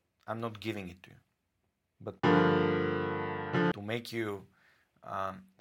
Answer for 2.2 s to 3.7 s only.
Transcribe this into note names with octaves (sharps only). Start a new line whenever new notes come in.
G2 D3 F3 A#3
D3 F3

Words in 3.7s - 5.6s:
to make you um,